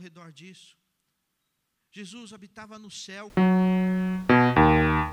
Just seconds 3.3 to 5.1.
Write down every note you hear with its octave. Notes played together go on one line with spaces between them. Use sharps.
F#3
B2
D#2